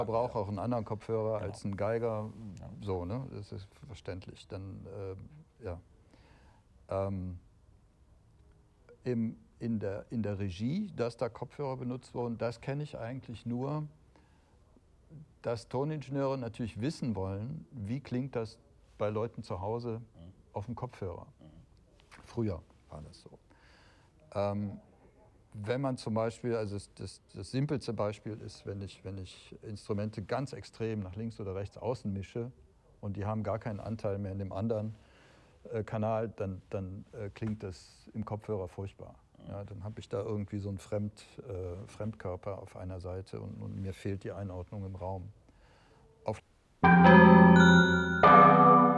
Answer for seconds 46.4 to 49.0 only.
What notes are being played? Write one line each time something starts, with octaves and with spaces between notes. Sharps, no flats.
F2 G4 G5
G3 G#3 F#4
F6 F#6
D#3 F#3 B3 C4 D5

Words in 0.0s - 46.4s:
braucht auch einen anderen Kopfhörer genau. als ein Geiger. Ja. So, ne? Das ist verständlich. Dann, äh, ja. Ähm, im, in, der, in der Regie, dass da Kopfhörer benutzt wurden, das kenne ich eigentlich nur, dass Toningenieure natürlich wissen wollen, wie klingt das bei Leuten zu Hause auf dem Kopfhörer. Früher war das so. Ähm, wenn man zum Beispiel, also das, das, das, simpelste Beispiel ist, wenn ich, wenn ich Instrumente ganz extrem nach links oder rechts außen mische und die haben gar keinen Anteil mehr in dem anderen äh, Kanal, dann, dann äh, klingt das im Kopfhörer furchtbar. Ja, dann habe ich da irgendwie so einen Fremd, äh, Fremdkörper auf einer Seite und, und, mir fehlt die Einordnung im Raum. Auf